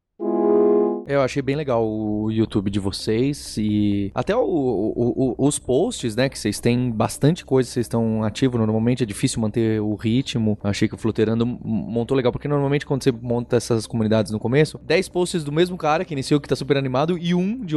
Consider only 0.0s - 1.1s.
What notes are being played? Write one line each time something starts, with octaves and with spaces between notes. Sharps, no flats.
G#3 B3 E4 F4 G#4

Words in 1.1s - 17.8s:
Eu achei bem legal o YouTube de vocês e até o- o- o- os posts, né? Que vocês têm bastante coisa, vocês estão ativos. Normalmente é difícil manter o ritmo. Achei que o Fluterando m- montou legal, porque normalmente quando você monta essas comunidades no começo, 10 posts do mesmo cara que iniciou, que tá super animado, e um de